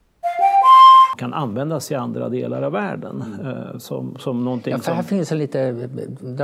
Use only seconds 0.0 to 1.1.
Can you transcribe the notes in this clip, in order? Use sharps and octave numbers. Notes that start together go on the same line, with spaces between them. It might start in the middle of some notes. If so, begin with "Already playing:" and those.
F5
G5
C6